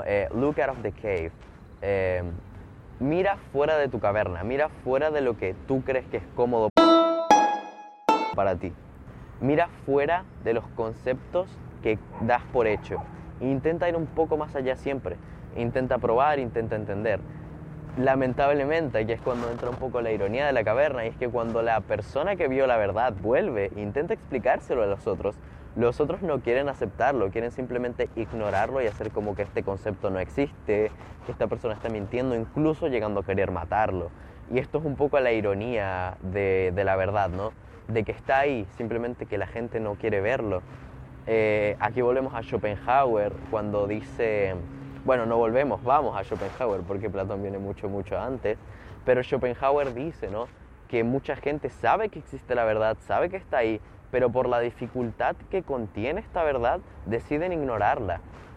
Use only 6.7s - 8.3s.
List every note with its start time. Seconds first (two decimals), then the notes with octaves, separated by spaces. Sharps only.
6.77 E4
7.31 G#5
8.09 A4